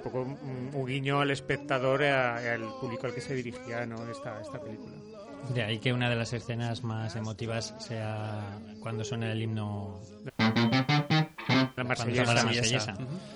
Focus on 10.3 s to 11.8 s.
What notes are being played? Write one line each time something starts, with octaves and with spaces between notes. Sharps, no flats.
A2
A#2
C3
D3
D#3
B2
C3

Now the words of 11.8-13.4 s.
la marsellesa.